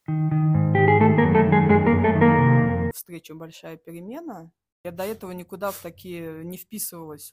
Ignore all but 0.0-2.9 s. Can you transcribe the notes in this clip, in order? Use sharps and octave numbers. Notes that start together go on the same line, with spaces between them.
D#3
D#3
G#2
D#3 G4
G#4
D#3 A3 A4
A#3 A#4
F#2
A3 A4
D#3
G#3 G#4
F#2 G#3 G#4
A#3 A#4
F#2
A3 A4
D#3
A#3 A#4
C3
F2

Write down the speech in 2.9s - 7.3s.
встречу «Большая перемена». Я до этого никуда в такие не вписывалась,